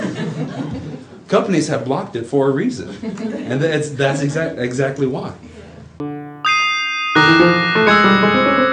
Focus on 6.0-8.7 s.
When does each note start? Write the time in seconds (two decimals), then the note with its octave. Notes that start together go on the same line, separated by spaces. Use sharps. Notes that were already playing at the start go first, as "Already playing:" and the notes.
Already playing: D3
6.45 D#6 G6 C7 D#7
7.15 D#3 D6 F#6 A#6
7.27 E3
7.39 F3
7.75 A3
7.87 G#3 E6 G#6 C#7
8.04 G3
8.23 G#3
8.34 C4
8.46 C#4
8.58 C4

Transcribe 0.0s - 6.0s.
Companies have blocked it for a reason. And that's, that's exact, exactly why.